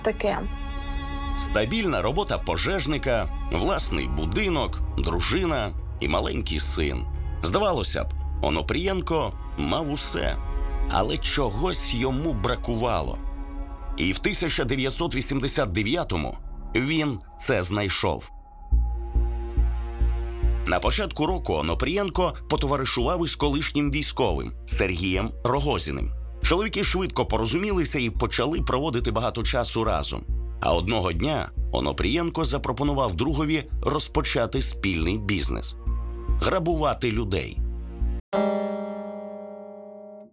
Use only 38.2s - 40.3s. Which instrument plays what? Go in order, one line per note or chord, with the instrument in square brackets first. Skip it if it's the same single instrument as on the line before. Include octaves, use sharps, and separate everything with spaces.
[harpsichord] G#2 G3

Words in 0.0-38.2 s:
таке. Стабільна робота пожежника, власний будинок, дружина і маленький син. Здавалося б, Онопрієнко мав усе, але чогось йому бракувало. І в 1989-му він це знайшов. На початку року Онопрієнко потоваришував із колишнім військовим Сергієм Рогозіним. Чоловіки швидко порозумілися і почали проводити багато часу разом. А одного дня Онопрієнко запропонував другові розпочати спільний бізнес грабувати людей.